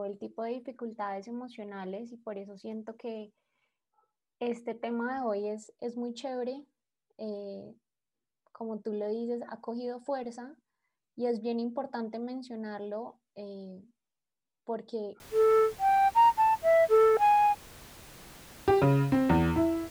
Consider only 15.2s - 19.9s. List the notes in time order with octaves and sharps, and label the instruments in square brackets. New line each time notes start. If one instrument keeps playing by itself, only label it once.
[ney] A4
G5
A#5
A5
E5
A4
G#5
[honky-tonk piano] G4
C#3
C4
E2
E4